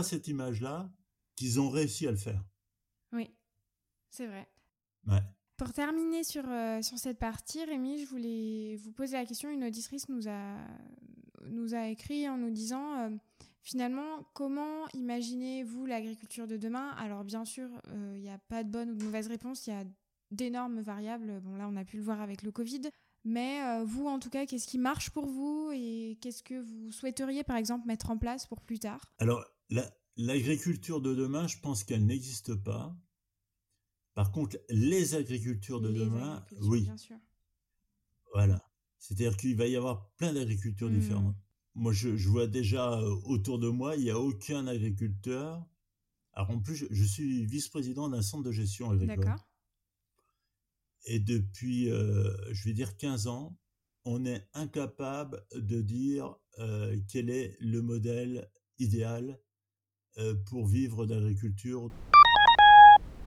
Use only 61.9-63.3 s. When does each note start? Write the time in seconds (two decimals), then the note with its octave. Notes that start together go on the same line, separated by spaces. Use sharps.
62.14 D6
62.25 A#5
62.36 G#5
62.47 A#5
62.59 G#5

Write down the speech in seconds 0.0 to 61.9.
cette image-là qu'ils ont réussi à le faire. Oui, c'est vrai. Ouais. Pour terminer sur, euh, sur cette partie, Rémi, je voulais vous poser la question. Une auditrice nous a, nous a écrit en nous disant euh, finalement, comment imaginez-vous l'agriculture de demain? Alors, bien sûr, il n'y a pas de bonne ou de mauvaise réponse. Il y a d'énormes variables. Bon, là, on a pu le voir avec le Covid. Mais euh, vous, en tout cas, qu'est-ce qui marche pour vous et qu'est-ce que vous souhaiteriez, par exemple, mettre en place pour plus tard? Alors, l'agriculture de demain, je pense qu'elle n'existe pas. Par contre, les agricultures de demain, oui. Bien sûr. Voilà. C'est-à-dire qu'il va y avoir plein d'agricultures hmm. différentes. Moi, je, vois déjà euh, autour de moi, il n'y a aucun agriculteur. Alors en plus, je suis vice-président d'un centre de gestion agricole. D'accord. Et depuis, euh, je vais dire 15 ans, on est incapable de dire euh, quel est le modèle idéal euh, pour vivre d'agriculture